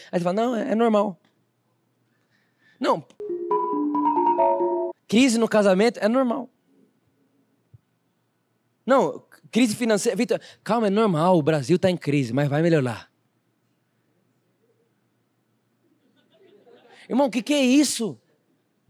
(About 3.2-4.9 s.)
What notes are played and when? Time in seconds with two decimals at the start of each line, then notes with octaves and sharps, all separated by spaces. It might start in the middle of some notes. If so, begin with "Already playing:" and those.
Already playing: G#4
3.29 F4
3.51 G#4 B5
3.73 D4
3.95 D4 B5
4.05 A#5
4.16 F4 A5
4.26 A#5
4.38 C#5 E5
4.60 F4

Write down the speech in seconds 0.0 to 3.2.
Aí você fala, não, é, é normal. Não,